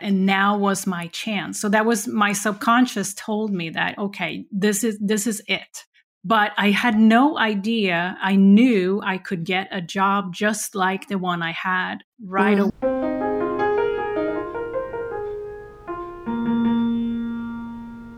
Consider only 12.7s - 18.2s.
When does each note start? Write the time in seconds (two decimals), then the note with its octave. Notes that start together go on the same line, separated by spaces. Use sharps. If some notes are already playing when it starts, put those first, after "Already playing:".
12.82 C4
13.02 D#4
13.21 G#4
13.40 F4
13.59 G#4
13.78 A#4
13.98 G#4
14.16 D#4
14.28 D#4
14.35 F4
14.55 A#4
14.73 C5
14.93 A#4
15.11 G#4
15.88 F4
16.26 A#3
16.46 A#3
16.65 A#3